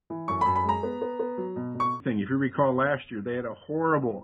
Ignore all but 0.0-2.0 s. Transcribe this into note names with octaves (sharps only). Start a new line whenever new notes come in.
E3
F#2 C#6
F#2 B5
B5
G#3 A#5
B3
B3
B3
F#3
B2
B2
C#6